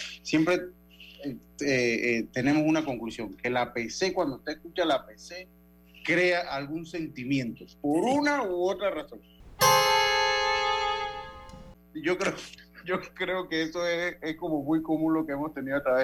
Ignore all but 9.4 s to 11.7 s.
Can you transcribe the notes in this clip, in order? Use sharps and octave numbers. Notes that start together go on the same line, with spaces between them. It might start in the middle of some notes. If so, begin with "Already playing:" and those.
G#4 A4 C5 A5